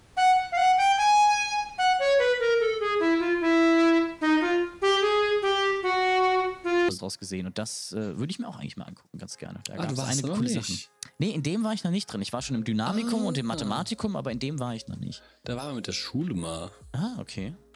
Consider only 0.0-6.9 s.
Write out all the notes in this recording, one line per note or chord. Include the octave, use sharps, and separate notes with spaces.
F#5
F5
F#5
G5
G#5
F#5
C#5
B4
A#4
A4
G#4
E4
F4
E4
D#4
F4
G4
G#4
G4
F#4
F4